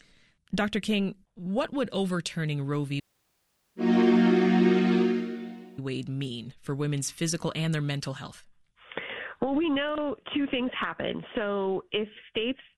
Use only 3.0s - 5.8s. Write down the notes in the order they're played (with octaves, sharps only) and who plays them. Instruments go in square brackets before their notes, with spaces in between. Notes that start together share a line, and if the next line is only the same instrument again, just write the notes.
[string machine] F#3 A#3 D#4 F4 F#4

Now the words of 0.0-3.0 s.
Dr. King, what would overturning Roe v.